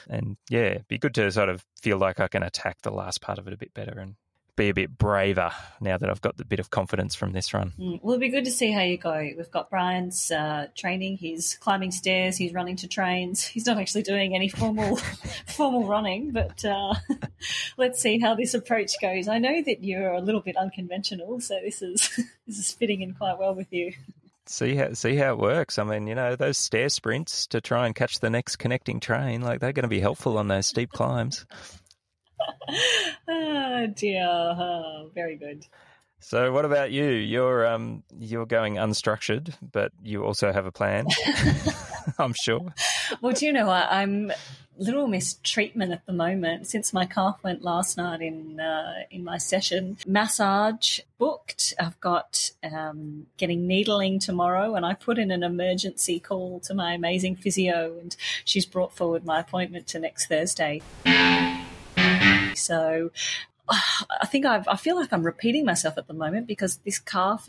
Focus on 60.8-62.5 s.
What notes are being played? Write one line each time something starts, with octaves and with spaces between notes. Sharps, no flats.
F2
F#2
G2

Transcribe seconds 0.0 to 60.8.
And yeah, it'd be good to sort of feel like I can attack the last part of it a bit better and be a bit braver now that I've got the bit of confidence from this run. Mm, Well, it'll be good to see how you go. We've got Brian's uh, training. He's climbing stairs. He's running to trains. He's not actually doing any formal formal running, but uh, let's see how this approach goes. I know that you're a little bit unconventional, so this is this is fitting in quite well with you. see how see how it works. I mean, you know, those stair sprints to try and catch the next connecting train, like they're going to be helpful on those steep climbs. Oh dear, oh, very good. So, what about you? You're um you're going unstructured, but you also have a plan. I'm sure. Well, do you know what? I'm little mistreatment at the moment since my calf went last night in uh, in my session. Massage booked. I've got um, getting needling tomorrow, and I put in an emergency call to my amazing physio, and she's brought forward my appointment to next Thursday.